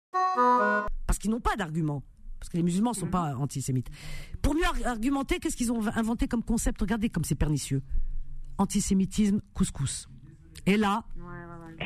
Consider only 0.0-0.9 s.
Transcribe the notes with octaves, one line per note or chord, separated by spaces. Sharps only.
F#4
B3
G#3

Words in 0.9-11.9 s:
parce qu'ils n'ont pas d'arguments parce que les musulmans sont mhm. pas antisémites. Pour mieux argumenter, qu'est-ce qu'ils ont inventé comme concept? Regardez comme c'est pernicieux. Antisémitisme, couscous. Et là,